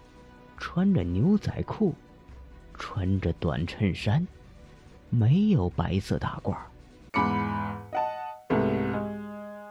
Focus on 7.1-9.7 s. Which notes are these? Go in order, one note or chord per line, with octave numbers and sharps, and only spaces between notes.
E2 G#2 B5 D6 C#7
D#5 F#5 A5
C2 G#2 A3 B3
G#3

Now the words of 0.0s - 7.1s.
穿着牛仔裤，穿着短衬衫，没有白色大褂，